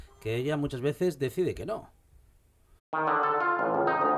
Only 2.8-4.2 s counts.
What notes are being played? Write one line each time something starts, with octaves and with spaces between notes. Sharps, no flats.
D#3
D3
A4
F4
A1
C#2
D#4
D2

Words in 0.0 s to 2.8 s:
que ella muchas veces decide que no.